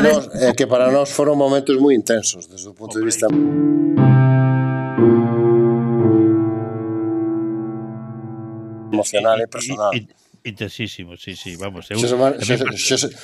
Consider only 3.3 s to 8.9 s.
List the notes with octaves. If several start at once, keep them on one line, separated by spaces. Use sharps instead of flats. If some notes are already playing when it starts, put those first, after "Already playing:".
Already playing: D3 E3
D3
C3
A#2
A2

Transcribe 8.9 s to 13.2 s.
emocional e, e personal. E, e, Intensísimo, sí, sí, vamos. Eu, Xosé, Man, Xosé, Xosé,